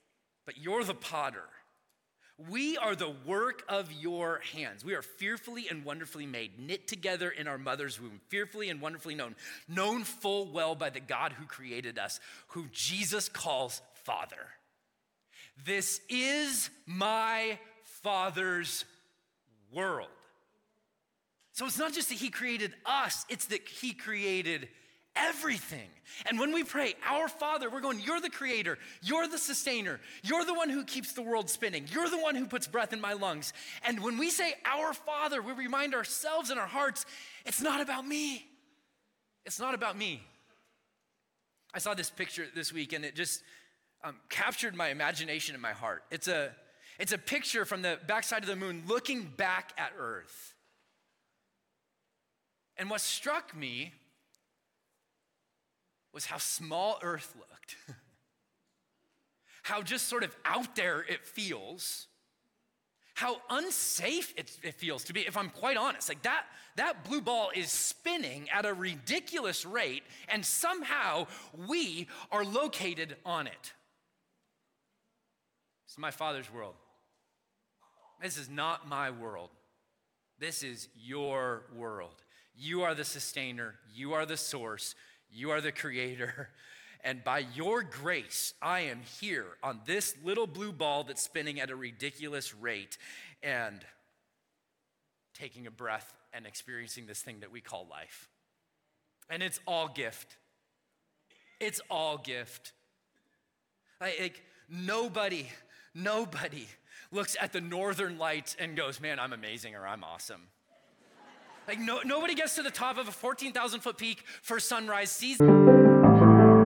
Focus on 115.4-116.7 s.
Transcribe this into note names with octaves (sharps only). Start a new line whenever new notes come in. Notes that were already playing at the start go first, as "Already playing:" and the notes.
Already playing: D3
G3
C4
G3
A1
A2
A3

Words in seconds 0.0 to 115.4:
but you're the potter. We are the work of your hands. We are fearfully and wonderfully made, knit together in our mother's womb, fearfully and wonderfully known, known full well by the God who created us, who Jesus calls Father. This is my Father's world. So it's not just that He created us, it's that He created everything. And when we pray, Our Father, we're going, You're the creator, you're the sustainer, you're the one who keeps the world spinning, you're the one who puts breath in my lungs. And when we say Our Father, we remind ourselves in our hearts, it's not about me. It's not about me. I saw this picture this week and it just um, captured my imagination and my heart. It's a, it's a picture from the backside of the moon looking back at Earth. And what struck me was how small Earth looked, how just sort of out there it feels, how unsafe it, it, feels to be, if I'm quite honest. Like that, that blue ball is spinning at a ridiculous rate, and somehow we are located on it. This is my Father's world. This is not my world. This is your world. You are the sustainer, you are the source, you are the creator. And by your grace, I am here on this little blue ball that's spinning at a ridiculous rate and taking a breath and experiencing this thing that we call life. And it's all gift. It's all gift. Like, nobody, nobody looks at the northern lights and goes, man, I'm amazing or I'm awesome. Like, no, nobody gets to the top of a 14,000 foot peak for sunrise, sees